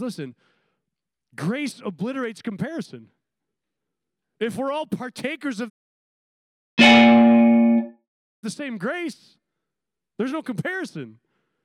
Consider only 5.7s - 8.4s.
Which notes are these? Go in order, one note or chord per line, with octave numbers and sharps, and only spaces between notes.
A#3 F4 D5 F#5 G#5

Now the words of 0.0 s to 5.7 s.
listen grace obliterates comparison. If we're all partakers of